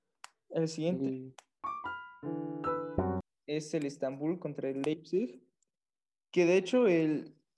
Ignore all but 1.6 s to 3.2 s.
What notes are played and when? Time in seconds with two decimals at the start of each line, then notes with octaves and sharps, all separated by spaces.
1.64 C#6 D6
1.84 B5 F6
2.23 D3 E3
2.64 B4 E6
2.98 F#2 G3 C4 F#4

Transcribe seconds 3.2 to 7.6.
es el Istanbul contra el Leipzig, que de hecho el